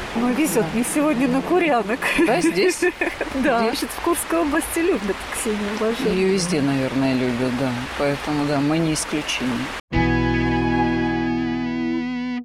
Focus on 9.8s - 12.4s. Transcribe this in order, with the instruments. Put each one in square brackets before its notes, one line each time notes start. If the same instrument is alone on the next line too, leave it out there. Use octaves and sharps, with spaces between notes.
[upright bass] B1 E3 [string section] B2 G#5 [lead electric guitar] B3 [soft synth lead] E4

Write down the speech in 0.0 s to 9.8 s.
Ну, везет мне сегодня на Курянок. Да, здесь? Да, значит, в Курской области любят Ксению Блаженную. Ее везде, наверное, любят, да. Поэтому, да, мы не исключение.